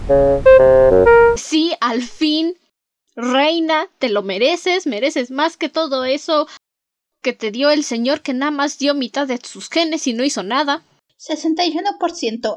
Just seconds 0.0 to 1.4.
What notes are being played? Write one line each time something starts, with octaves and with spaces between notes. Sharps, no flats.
C#3
C5
C3
F#2
A#4